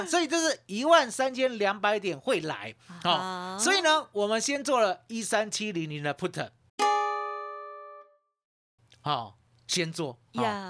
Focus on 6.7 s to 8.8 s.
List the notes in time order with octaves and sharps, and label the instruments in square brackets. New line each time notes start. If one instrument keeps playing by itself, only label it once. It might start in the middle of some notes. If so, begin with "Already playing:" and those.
[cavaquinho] G#4 D5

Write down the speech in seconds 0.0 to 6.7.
所以这是一万三千两百点会来，好、啊所以呢，我们先做了一三七零零的 put，